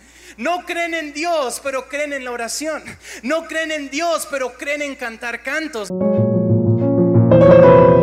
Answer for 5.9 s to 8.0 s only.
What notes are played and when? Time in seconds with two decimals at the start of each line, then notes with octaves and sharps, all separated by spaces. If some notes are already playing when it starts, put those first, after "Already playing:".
Already playing: F#3
6.01 G#3 C#5
6.17 A#2
6.34 F3
6.49 A#2
6.66 A#2
6.81 C#4
6.98 F3
7.14 A#2
7.30 E2 C5
7.41 C#5
7.47 F3 C5
7.63 C3 B4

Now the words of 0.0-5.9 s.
No creen en Dios, pero creen en la oración. No creen en Dios, pero creen en cantar cantos.